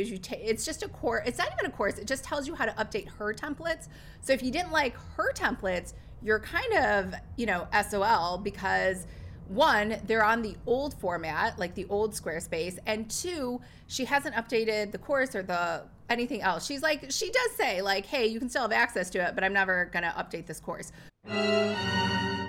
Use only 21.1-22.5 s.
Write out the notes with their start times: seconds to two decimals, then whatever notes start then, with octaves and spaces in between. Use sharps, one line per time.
21.28 G#2 G#3 G4 E5 E6 F6
21.74 A#1 F#2 G3 A#5 F#6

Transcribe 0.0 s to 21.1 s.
is you take it's just a course it's not even a course it just tells you how to update her templates so if you didn't like her templates you're kind of you know sol because one they're on the old format like the old squarespace and two she hasn't updated the course or the anything else she's like she does say like hey you can still have access to it but i'm never going to update this course